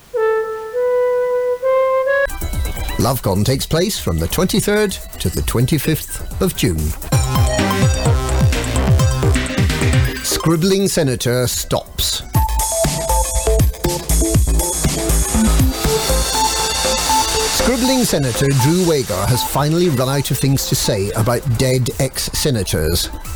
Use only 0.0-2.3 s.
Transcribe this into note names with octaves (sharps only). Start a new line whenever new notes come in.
B4
A4
B4
C5
C#5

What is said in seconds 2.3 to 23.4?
LoveCon takes place from the 23rd to the 25th of June. Scribbling Senator stops. Scribbling Senator Drew Wagar has finally run out of things to say about dead ex-senators